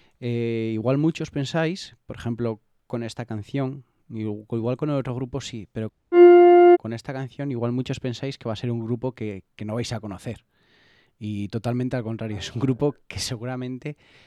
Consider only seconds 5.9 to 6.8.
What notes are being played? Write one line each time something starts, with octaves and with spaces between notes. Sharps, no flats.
F4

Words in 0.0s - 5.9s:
Eh, igual muchos pensáis, por ejemplo, con esta canción, igual con otro grupo sí, pero